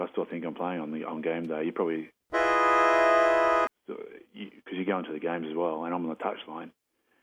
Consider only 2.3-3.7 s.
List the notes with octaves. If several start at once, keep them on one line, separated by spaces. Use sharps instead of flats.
E4 F4 G#4 B4 D#5 E5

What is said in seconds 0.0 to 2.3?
I still think I'm playing on the on game day. You probably